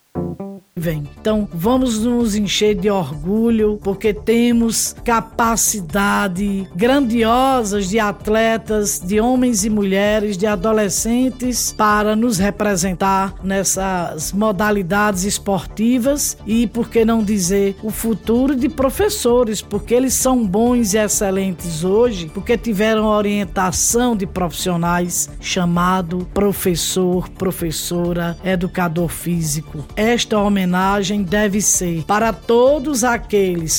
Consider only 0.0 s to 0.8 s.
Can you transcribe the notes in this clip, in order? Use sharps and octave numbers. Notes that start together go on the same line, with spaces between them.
F2 D3 F3 B3
G3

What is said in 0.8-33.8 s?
vem. Então vamos nos encher de orgulho porque temos capacidade grandiosas de atletas, de homens e mulheres, de adolescentes para nos representar nessas modalidades esportivas e por que não dizer o futuro de professores, porque eles são bons e excelentes excelentes hoje porque tiveram orientação de profissionais chamado professor, professora, educador físico. Esta homenagem deve ser para todos aqueles